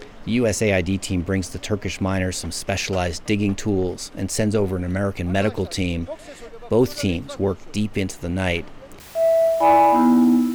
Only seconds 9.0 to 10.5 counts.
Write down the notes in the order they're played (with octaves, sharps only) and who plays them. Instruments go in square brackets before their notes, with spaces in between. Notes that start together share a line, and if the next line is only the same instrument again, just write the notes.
[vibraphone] E5
E4 D5 G#5 B5
B3 D#4 E4